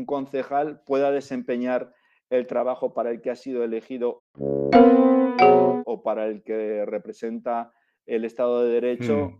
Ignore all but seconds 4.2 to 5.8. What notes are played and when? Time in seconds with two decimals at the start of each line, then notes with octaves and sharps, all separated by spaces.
4.38 C#2
4.73 B3 C4 A#4 F5
5.39 C3 F#3 G#4 F#5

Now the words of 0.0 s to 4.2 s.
concejal pueda desempeñar el trabajo para el que ha sido elegido